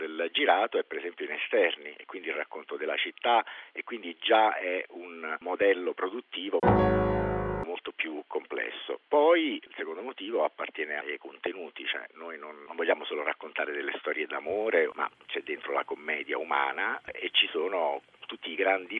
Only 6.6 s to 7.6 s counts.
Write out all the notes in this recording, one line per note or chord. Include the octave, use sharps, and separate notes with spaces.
G#1 G#2 F#3 B4
C#5